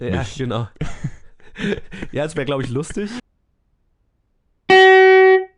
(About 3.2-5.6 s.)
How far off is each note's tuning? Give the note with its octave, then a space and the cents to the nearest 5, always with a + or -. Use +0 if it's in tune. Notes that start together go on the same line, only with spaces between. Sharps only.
F#4 +40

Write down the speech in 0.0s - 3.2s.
ja, Mich. genau. ja, es wäre, glaube ich, lustig.